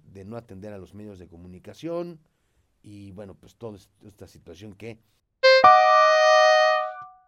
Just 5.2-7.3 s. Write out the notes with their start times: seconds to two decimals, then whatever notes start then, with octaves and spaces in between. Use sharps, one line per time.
5.44 C5
5.64 D#5 F#5 D6